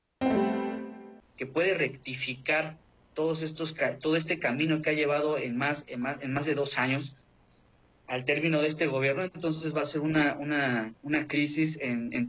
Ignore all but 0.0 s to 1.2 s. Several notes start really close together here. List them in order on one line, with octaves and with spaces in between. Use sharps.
C4 B3 A3 G3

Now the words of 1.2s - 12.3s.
que puede rectificar todos estos, todo este camino que ha llevado en más, en más, en más de dos años al término de este gobierno, entonces va a ser una, una, una crisis en, en,